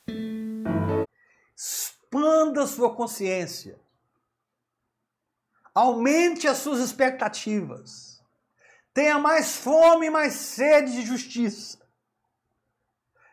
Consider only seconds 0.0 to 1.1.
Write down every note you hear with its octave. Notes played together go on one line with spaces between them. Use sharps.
A3
G1 E3
C#4 A4 D#5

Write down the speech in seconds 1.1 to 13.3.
expanda sua consciência, aumente as suas expectativas, tenha mais fome e mais sede de justiça,